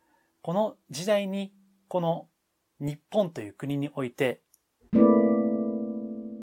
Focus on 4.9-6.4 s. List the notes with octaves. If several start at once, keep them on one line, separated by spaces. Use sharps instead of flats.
A3 A#3 C4 E4 B4 D5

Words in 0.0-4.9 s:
この時代に、この日本という国において、